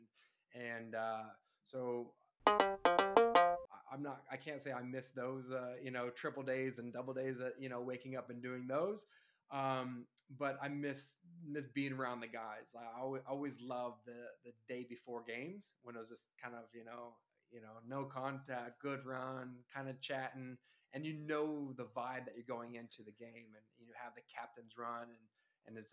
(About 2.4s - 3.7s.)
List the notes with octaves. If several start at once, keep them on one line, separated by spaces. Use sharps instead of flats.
G#3
G3
F3
G3
A#3
F3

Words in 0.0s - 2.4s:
and and uh, so